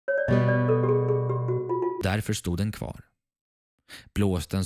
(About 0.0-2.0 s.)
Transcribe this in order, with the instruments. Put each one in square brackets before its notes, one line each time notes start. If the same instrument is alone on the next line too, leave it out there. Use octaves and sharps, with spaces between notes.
[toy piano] C#5
D5
[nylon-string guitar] B2 G3 B3 [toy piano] D#5
[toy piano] D5
A4
G4
G#4
G#4
G4
F#4
F4
F4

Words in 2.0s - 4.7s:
därför stod den kvar. Blåsten